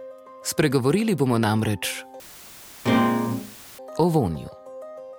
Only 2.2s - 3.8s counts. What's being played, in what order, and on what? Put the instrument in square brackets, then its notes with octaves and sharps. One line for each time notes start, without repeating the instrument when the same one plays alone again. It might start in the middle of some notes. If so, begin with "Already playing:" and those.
[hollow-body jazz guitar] A#2 G#3 C4